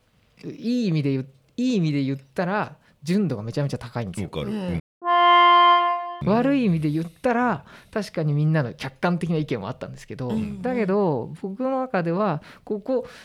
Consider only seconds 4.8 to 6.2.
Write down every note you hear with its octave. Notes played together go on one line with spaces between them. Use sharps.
F4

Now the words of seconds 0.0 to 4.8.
ういい意味で言ういい意味で言ったら純度がめちゃめちゃ高いんですよ。わ。かる、うん。